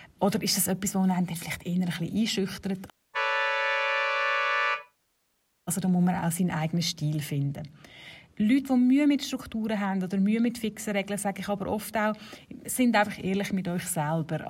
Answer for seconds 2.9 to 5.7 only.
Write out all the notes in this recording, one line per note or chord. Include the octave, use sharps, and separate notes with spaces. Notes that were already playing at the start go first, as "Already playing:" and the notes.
A4 B4 C#5 D5